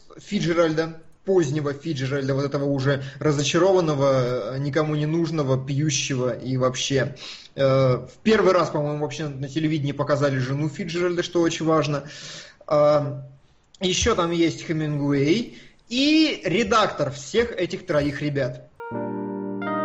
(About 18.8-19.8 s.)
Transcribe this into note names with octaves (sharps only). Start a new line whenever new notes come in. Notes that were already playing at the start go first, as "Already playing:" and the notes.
Already playing: A#4
A#2 G3 D4
F5
D#4 D#5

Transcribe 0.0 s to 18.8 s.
Фиджеральда, позднего Фиджеральда, вот этого уже разочарованного, никому не нужного, пьющего и вообще. Э, в первый раз, по-моему, вообще на телевидении показали жену Фиджеральда, что очень важно. Э, еще там есть Хемингуэй, и редактор всех этих троих ребят.